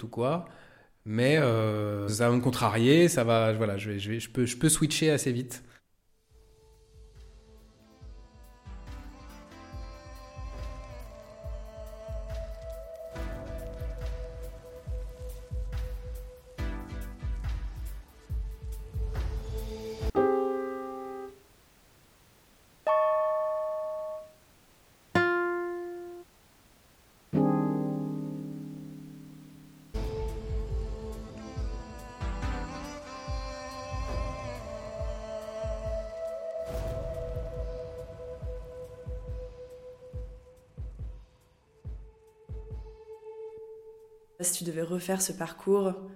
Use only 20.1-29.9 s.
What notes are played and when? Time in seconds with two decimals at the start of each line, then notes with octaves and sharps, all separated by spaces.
20.15 C4 G4 G#4
22.87 D#5 A5 C#6
25.15 F4
27.33 D#3 G3 C4 D4 G#4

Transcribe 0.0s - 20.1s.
ou quoi. Mais euh, ça va me contrarier, ça va, voilà, je, je, je, peux, je peux switcher assez vite.